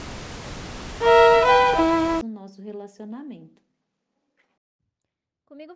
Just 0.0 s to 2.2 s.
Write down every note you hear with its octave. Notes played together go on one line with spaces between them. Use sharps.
A#4 E5
B4 G5
E4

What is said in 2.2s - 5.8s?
no nosso relacionamento. Comigo